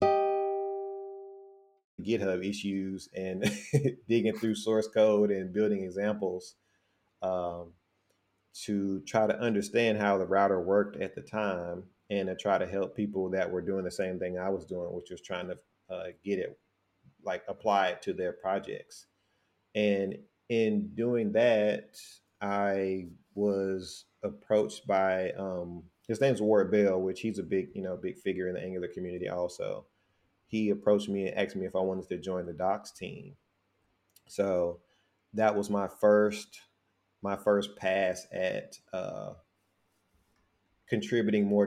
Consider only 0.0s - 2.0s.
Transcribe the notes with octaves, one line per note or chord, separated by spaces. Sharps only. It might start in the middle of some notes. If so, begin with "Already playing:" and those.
G4 D#5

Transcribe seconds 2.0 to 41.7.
GitHub issues and digging through source code and building examples um, to try to understand how the router worked at the time and to try to help people that were doing the same thing I was doing, which was trying to uh, get it like apply it to their projects. And in doing that, I was approached by um, his name's Ward Bell, which he's a big, you know, big figure in the Angular community also. He approached me and asked me if I wanted to join the docs team. So that was my first my first pass at uh, contributing more